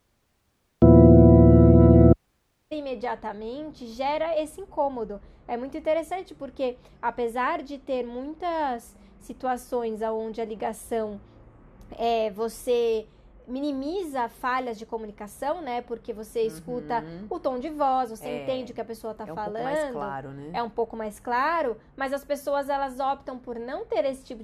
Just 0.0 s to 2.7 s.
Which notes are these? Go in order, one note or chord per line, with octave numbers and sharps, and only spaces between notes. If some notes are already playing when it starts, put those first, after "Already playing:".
D#2 A#2 F3 B3 E4